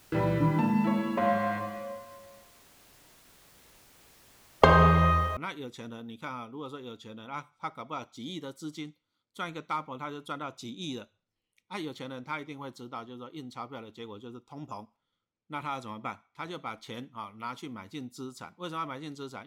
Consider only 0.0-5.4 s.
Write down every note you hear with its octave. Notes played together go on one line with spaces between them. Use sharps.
C#2 A#2 E3 G3 B4
D#3 D4
G#3 A#3 A5
E4 C#5
G#2 C#5 F5 C6
E2 C5 D#5